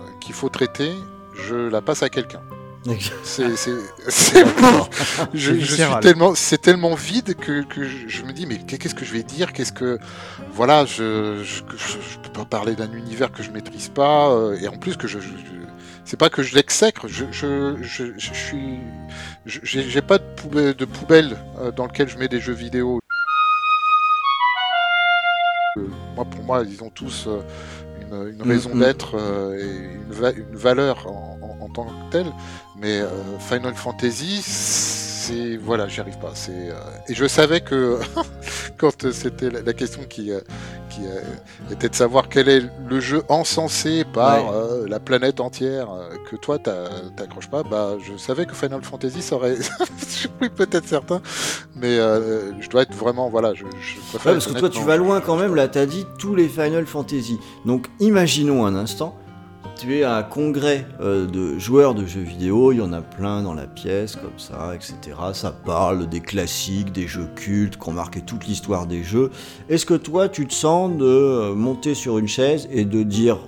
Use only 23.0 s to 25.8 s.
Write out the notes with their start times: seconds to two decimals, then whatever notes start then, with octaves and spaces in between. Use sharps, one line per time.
23.10 F6
23.26 D#6
24.23 C#6
24.39 B5
24.55 F#5
24.71 F5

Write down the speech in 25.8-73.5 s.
Euh, Moi, pour moi, ils ont tous euh, une, une Mm, raison mm. d'être et une, va- une valeur en, en- en tant que telle. Mais Final Fantasy, c'est voilà, j'y arrive pas. C'est euh, et je savais que quand c'était la, la question qui euh, qui euh, était de savoir quel est le jeu encensé par Ouais. la planète entière que toi t'accroches pas, bah je savais que Final Fantasy ça aurait, peut-être certain, mais je dois être vraiment voilà, je, je préfère Ouais, parce que toi, tu vas loin quand même. Là, t'as dit tous les Final Fantasy. Donc, imaginons un instant. Tu es à un congrès euh, de joueurs de jeux vidéo, il y en a plein dans la pièce, comme ça, etc. Ça parle des classiques, des jeux cultes qui ont marqué toute l'histoire des jeux. Est-ce que toi, tu te sens de euh, monter sur une chaise et de dire